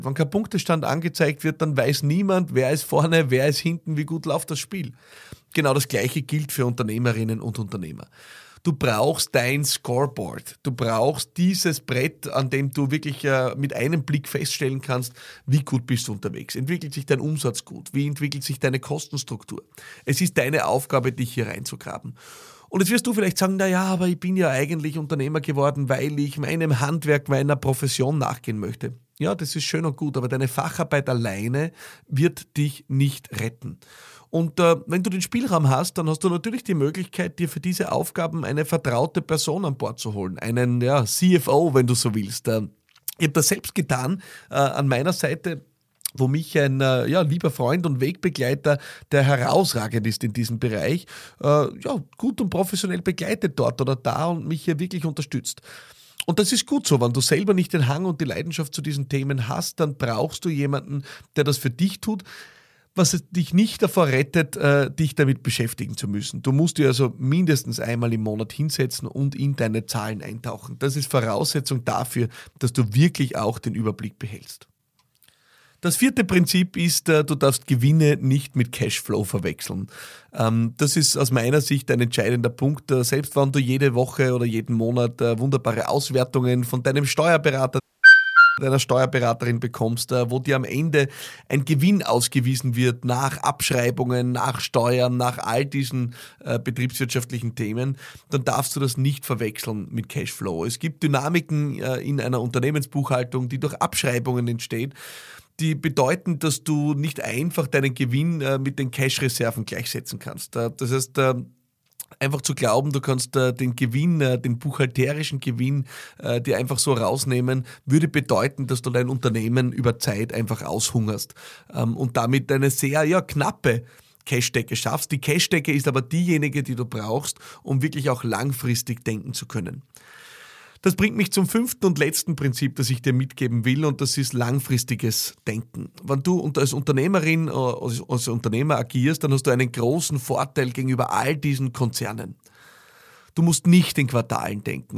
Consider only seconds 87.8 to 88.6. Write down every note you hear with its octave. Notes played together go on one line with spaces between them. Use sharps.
G6
F6